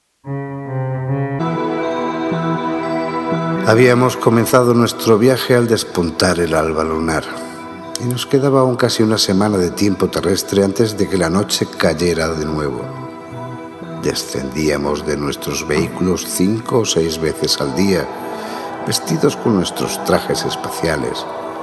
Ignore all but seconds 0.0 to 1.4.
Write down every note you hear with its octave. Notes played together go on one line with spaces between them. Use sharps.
C#3
C3
C#3